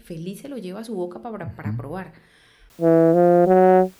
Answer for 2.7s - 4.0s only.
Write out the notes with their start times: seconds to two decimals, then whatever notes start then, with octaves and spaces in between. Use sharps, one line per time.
2.81 E3
3.14 F3
3.47 F#3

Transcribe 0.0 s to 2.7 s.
Feliz se lo lleva a su boca para, para probar.